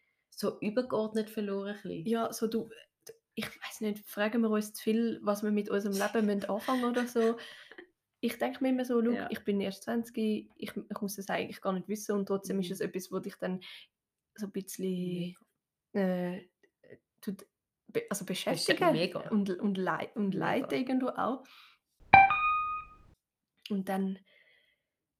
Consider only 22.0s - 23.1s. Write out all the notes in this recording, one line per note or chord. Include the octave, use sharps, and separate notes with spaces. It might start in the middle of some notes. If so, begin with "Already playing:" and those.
G5
D#6